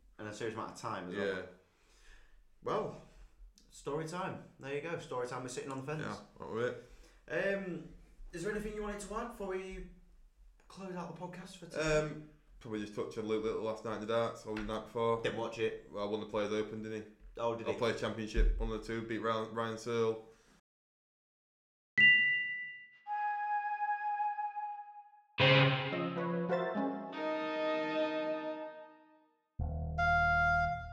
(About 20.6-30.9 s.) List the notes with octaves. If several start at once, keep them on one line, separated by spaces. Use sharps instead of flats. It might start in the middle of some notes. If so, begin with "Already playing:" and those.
B6 F7
G#5
C#3 C4
F3 C#4 D#5 E6
F3 B4 C#5
F3 F#4 A#4 C5 E5 A6
G#3 C#4
D#4 A#4 D#5 A5
D#1
F5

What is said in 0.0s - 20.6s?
And a serious amount of time as well. Yeah, Well, story time. There you go. Story time. We're sitting on the fence. yeah, what with it? Um, is there anything you wanted to add before we close out the podcast for today? Um, probably just touched on Luke Littler last night in the darts, or the night before. Didn't watch it. Well, won the Players Open, didn't he? Oh, did Or he? Players Championship, one of the two, beat Ryan, Ryan Searle.